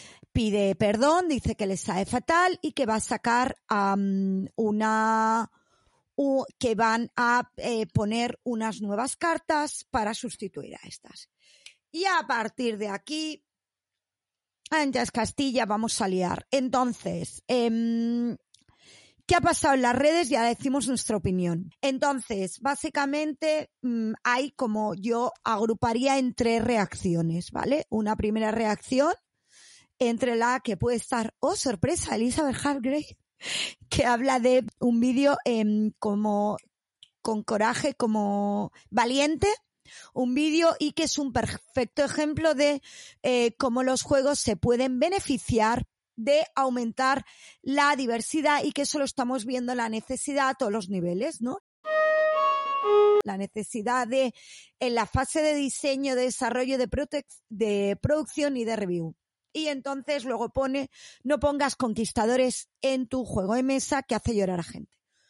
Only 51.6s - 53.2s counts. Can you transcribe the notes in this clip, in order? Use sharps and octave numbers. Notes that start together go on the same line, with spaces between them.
D#5
C#5
G#4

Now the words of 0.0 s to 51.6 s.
pide perdón, dice que le sabe fatal y que va a sacar am, una que van a eh, poner unas nuevas cartas para sustituir a estas. Y a partir de aquí, antes Castilla, vamos a liar. Entonces, em, ¿qué ha pasado en las redes? Ya decimos nuestra opinión. Entonces, básicamente, mm, hay como yo agruparía en tres reacciones, ¿vale? Una primera reacción entre la que puede estar, oh sorpresa, Elizabeth Hargrave, que habla de un vídeo em, como con coraje, como valiente, un vídeo y que es un perfecto ejemplo de eh, cómo los juegos se pueden beneficiar de aumentar la diversidad y que eso lo estamos viendo la necesidad a todos los niveles, ¿no?